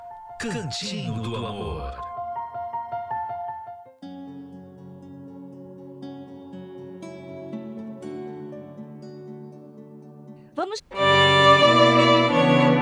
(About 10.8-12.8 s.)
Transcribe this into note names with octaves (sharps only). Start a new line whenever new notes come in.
F#2 C#3 G3 D5
B2 A#3 E4
D5
C#3 E3 B3 D4 C#5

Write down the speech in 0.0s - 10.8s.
Cantinho do Amor. Vamos